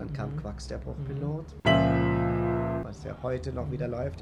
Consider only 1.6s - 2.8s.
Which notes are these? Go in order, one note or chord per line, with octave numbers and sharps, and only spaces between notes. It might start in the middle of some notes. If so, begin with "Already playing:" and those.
C#2 A#2 F3 E5 B6 F#7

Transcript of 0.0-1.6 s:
Dann mhm. kam Quacks der Bruchpilot, mhm.